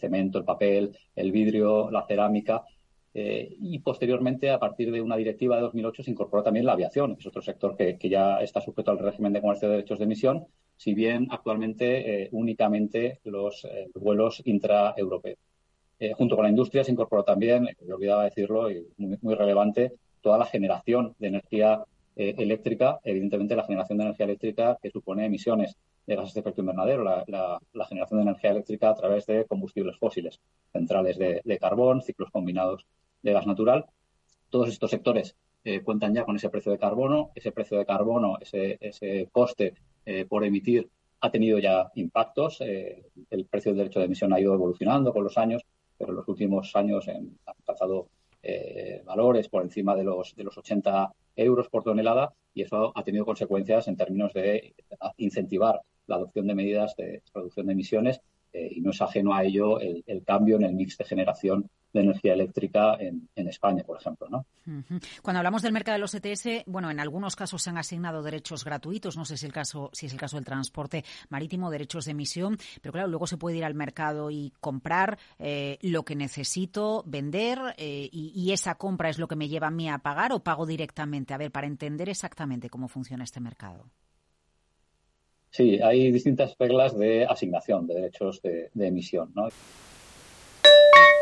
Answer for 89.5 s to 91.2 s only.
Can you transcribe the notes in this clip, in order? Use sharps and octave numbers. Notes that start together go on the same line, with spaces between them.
D5
C#6 A#6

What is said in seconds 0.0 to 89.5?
cemento, el papel, el vidrio, la cerámica, eh, y posteriormente, a partir de una directiva de 2008, se incorporó también la aviación, que es otro sector que, ya está sujeto al régimen de comercio de derechos de emisión, si bien actualmente eh, únicamente los eh, vuelos intraeuropeos. junto con la industria se incorporó también, he olvidaba decirlo, y muy, relevante, toda la generación de energía eléctrica, evidentemente la generación de energía eléctrica que supone emisiones de gases de efecto invernadero, la, generación de energía eléctrica a través de combustibles fósiles, centrales de carbón, ciclos combinados de gas natural. Todos estos sectores eh, cuentan ya con ese precio de carbono. Ese precio de carbono, ese, ese coste eh, por emitir, ha tenido ya impactos. Eh, el precio del derecho de emisión ha ido evolucionando con los años, pero en los últimos años han alcanzado valores por encima de los, de los 80 euros por tonelada y eso ha tenido consecuencias en términos de incentivar la adopción de medidas de reducción de emisiones y no es ajeno a ello el, el, cambio en el mix de generación de energía eléctrica en, España, por ejemplo. ¿no? Cuando hablamos del mercado de los ETS, bueno, en algunos casos se han asignado derechos gratuitos, no sé si, el caso, si es el caso del transporte marítimo, derechos de emisión, pero claro, luego se puede ir al mercado y comprar eh, lo que necesito, vender, eh, y, y, esa compra es lo que me lleva a mí a pagar o pago directamente. A ver, para entender exactamente cómo funciona este mercado. Sí, hay distintas reglas de asignación de derechos de, de emisión, ¿no?